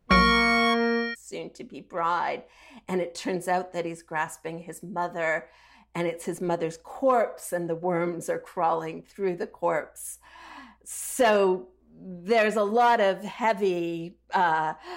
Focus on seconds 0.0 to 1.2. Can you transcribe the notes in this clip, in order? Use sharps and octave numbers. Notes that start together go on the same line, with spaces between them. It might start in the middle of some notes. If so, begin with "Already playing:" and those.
A#1 F#3 A#3 C#6 F6 A#6 D7